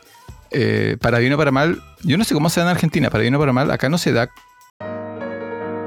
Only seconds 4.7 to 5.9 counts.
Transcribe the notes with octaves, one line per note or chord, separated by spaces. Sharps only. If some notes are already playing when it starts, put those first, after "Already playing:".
G#2 F#3 A#3 D#5
A#4
G#2 F#3 A#3 C#5
C#5
A#4
A#4
G#2 F#3 A#3 D#4